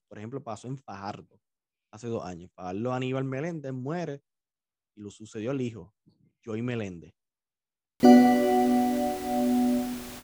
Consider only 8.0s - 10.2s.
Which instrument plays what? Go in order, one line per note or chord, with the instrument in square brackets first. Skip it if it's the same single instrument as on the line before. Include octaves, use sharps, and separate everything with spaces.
[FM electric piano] B3 D4 F#4 D5 F#5